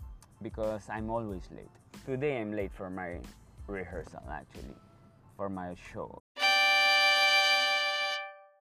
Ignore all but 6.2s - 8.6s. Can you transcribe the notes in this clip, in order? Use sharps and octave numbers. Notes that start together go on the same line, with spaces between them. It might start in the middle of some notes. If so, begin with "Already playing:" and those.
D5 G5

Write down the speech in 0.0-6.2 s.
because I'm always late. Today, I'm late for my rehearsal actually, for my show.